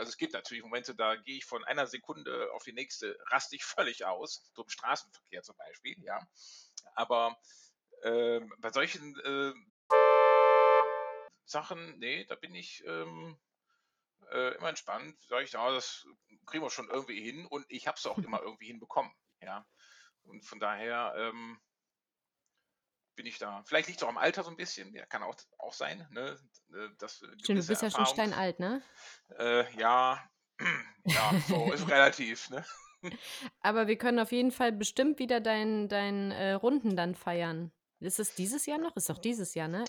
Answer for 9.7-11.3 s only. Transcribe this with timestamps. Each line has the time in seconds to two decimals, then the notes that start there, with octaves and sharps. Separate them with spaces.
9.91 A4 C5 D5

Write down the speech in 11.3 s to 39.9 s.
Sachen, nee, da bin ich ähm, äh, immer entspannt. Sage ich, ja, das kriegen wir schon irgendwie hin und ich habe es auch immer irgendwie hinbekommen. Ja. Und von daher ähm, bin ich da. Vielleicht liegt es auch am Alter so ein bisschen, ja, kann auch, auch sein. Ne? Äh, das, Stimmt, du bist ja schon steinalt, ne? Äh, ja, ja, so ist relativ, ne? Aber wir können auf jeden Fall bestimmt wieder deinen dein, äh, Runden dann feiern. Ist es dieses Jahr noch? Ist doch dieses Jahr, ne?